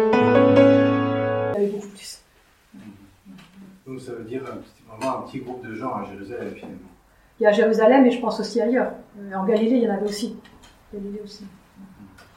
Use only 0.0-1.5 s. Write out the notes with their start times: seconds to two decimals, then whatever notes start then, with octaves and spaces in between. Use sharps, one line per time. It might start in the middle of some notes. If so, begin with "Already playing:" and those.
Already playing: G#3 A3 A4
0.13 B3 B4
0.21 A2
0.27 B4
0.35 C#4 C#5
0.49 A2
0.56 C#4 C#5